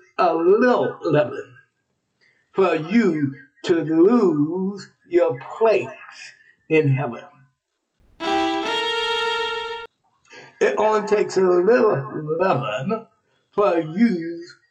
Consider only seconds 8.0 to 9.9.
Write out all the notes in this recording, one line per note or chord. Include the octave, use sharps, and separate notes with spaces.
E4 G4
A4 A#4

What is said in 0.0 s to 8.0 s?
a little leaven for you to lose your place in heaven.